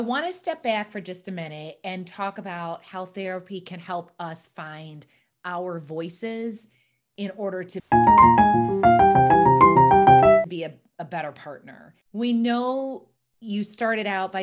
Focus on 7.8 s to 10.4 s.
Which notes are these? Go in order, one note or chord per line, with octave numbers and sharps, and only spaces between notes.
A#2 G#5
G#3 A#5
C6
A#2 A#5
G#3 G#5
A#2
G3
A#2 F5
G3 G5
C3 G5
E3 G3 G#5
C3 A#5
E3 G3 C6
C3 A#5
G3 G5
C3 G5
G3 E5